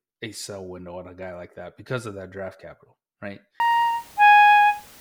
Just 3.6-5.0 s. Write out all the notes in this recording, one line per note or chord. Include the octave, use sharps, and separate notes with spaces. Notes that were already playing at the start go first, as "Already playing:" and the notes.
Already playing: A#5
G#5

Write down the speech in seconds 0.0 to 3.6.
a sell window on a guy like that because of that draft capital, right?